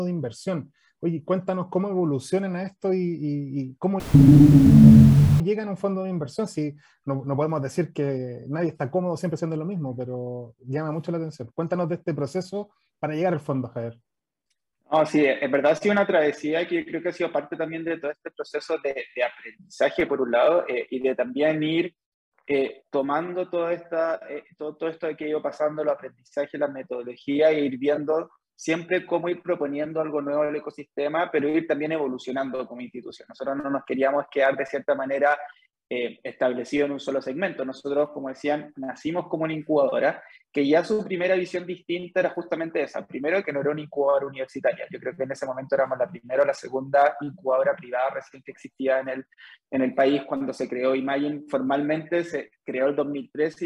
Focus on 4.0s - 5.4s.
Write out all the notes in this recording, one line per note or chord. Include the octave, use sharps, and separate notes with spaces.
D3 C#4
D4
D3
D4
D3 C#4
F#2 A3
C#3
F#2
D3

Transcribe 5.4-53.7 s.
llegan a un fondo de inversión. Si no, podemos decir que nadie está cómodo siempre haciendo lo mismo, pero llama mucho la atención. Cuéntanos de este proceso para llegar al fondo, Javier. No, sí, en verdad ha sido una travesía que creo que ha sido parte también de todo este proceso de, aprendizaje, por un lado, eh, y de también ir eh, tomando toda esta, eh, todo, todo, esto que ha ido pasando, el aprendizaje, la metodología, e ir viendo siempre cómo ir proponiendo algo nuevo al ecosistema, pero ir también evolucionando como institución. Nosotros no nos queríamos quedar de cierta manera eh, establecido en un solo segmento. Nosotros, como decían, nacimos como una incubadora, que ya su primera visión distinta era justamente esa. Primero, que no era una incubadora universitaria. Yo creo que en ese momento éramos la primera o la segunda incubadora privada recién que existía en el, en el país cuando se creó Imagine. Formalmente se creó el 2013